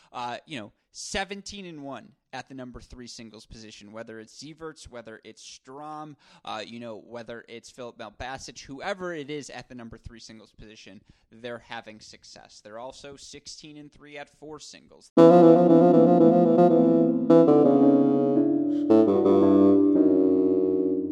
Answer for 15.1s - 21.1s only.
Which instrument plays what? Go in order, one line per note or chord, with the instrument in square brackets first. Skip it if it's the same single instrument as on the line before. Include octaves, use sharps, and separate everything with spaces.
[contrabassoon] E3 [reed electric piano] B3 C#4
[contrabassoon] F3
E3
F3
[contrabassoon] E3 [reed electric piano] C4 D4
[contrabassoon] F3
[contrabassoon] E3 [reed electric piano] A#3
[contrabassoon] F3
[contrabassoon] E3 [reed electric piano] A3 B3
[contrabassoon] F3
E3
F3
E3
[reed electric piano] A#3 C4
[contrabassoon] E3 [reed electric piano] C4 D4
[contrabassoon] D3 [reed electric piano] C#4 D#4
[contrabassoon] C#3 [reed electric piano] B3 C#4
[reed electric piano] C#4 D#4
D4 E4
[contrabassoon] A2
G2
[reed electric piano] F#4
[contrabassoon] G2 [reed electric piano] F4
[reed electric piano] D4 E4
[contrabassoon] F#2 [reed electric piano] C#4 D#4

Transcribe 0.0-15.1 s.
Uh, you know, 17 and 1 at the number three singles position, whether it's Sieverts, whether it's Strom, uh, you know, whether it's Filip Malbasic, whoever it is at the number three singles position, they're having success. They're also 16 and 3 at four singles.